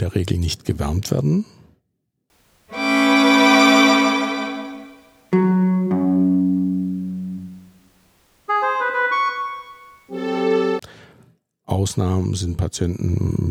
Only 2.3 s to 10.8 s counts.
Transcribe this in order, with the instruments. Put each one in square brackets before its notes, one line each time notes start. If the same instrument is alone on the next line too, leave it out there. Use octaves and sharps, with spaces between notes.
[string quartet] A3 C#4 B4 G5 D6
[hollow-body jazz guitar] F#3
F#2
[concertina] G#4
C5
B4
B4
C#6
[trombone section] F#3 C4 G4 [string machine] A4